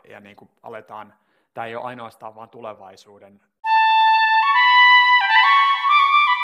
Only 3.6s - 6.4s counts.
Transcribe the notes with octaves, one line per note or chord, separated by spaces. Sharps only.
A5
C#6
B5
G5
A5
B5
C#6
D6
C#6
D6
B5